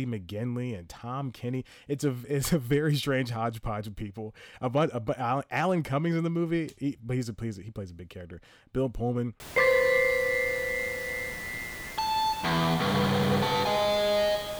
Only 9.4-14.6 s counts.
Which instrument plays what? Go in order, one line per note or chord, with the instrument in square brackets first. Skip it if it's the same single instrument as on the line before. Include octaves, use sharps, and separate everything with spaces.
[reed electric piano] B4 C5 D6 [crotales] A6 B6 C7
[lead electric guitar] A5
E2
C#2 G2
B4 A5
D#5 G#5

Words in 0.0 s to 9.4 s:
McGinley and Tom Kenny. It's a it's a very strange hodgepodge of people. A bunch, Alan Cumming's in the movie, he, but he's a he plays a big character. Bill Pullman.